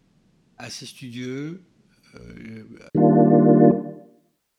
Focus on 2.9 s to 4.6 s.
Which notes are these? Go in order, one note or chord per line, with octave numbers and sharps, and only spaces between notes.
D#3 G3 A#3 D4 F4